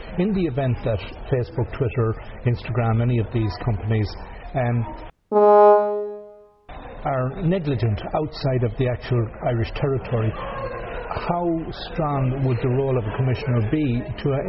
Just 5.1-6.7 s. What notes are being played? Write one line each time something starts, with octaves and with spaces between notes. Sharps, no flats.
G#3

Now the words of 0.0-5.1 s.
in the event that Facebook, Twitter, Instagram, any of these companies um,